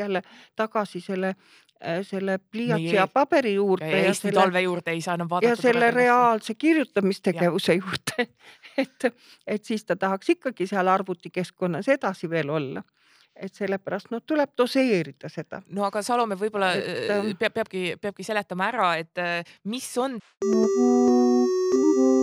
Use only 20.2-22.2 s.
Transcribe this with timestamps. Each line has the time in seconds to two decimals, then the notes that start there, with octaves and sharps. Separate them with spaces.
20.42 A3 G4
20.53 F#4
20.63 G4
20.75 B3
21.08 F#4
21.72 C4 G4
21.83 D#4
21.95 C4